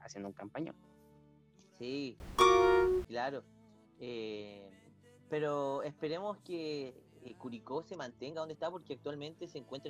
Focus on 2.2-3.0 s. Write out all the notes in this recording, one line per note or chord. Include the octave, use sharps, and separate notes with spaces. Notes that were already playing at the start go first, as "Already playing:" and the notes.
F4 F#4 A#4 C#6 D6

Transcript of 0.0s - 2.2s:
haciendo un campañón. Sí,